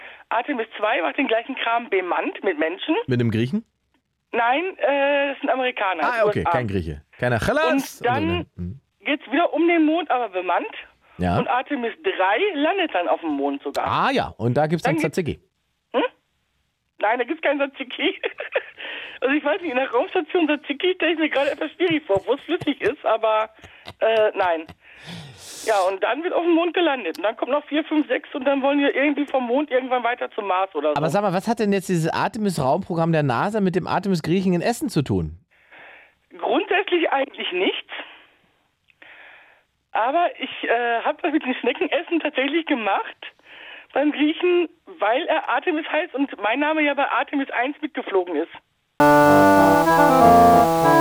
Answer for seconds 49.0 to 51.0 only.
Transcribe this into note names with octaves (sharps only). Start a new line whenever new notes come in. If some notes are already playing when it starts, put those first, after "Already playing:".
Already playing: D3 D4
G2
E3
E3 E4
D4
C4
F2 A#3
E3
D3 E4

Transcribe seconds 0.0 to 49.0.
Artemis 2 macht den gleichen Kram bemannt mit Menschen. Mit einem Griechen? Nein, äh, das sind Amerikaner. Ah, okay. USA. Kein Grieche. Keiner Chalas. Und dann Hm. geht's wieder um den Mond, aber bemannt. Ja. Und Artemis 3 landet dann auf dem Mond sogar. Ah ja, und da gibt es dann Dann gibt- Tzatziki. Nein, da gibt's keinen Tzatziki. also ich weiß nicht, in der Raumstation Tzatziki stelle ich mir gerade etwas schwierig vor, wo es flüssig ist, aber äh, nein. Ja, und dann wird auf dem Mond gelandet. Und dann kommt noch 4, 5, 6 und dann wollen wir irgendwie vom Mond irgendwann weiter zum Mars oder so. Aber sag mal, was hat denn jetzt dieses Artemis-Raumprogramm der NASA mit dem Artemis-Griechen in Essen zu tun? Grundsätzlich eigentlich nichts. Aber ich äh, habe das mit dem Schneckenessen tatsächlich gemacht, beim Griechen, weil er Artemis heißt und mein Name ja bei Artemis 1 mitgeflogen ist.